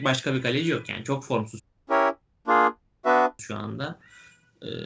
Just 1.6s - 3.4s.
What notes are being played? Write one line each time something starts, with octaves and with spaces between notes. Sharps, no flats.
C#4 E4 G4 A#4 C#5
A#3 D4 F4 G#4
B3 D4 F#4 B4 E5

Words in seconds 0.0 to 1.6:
başka bir kaleci yok. Yani çok formsuz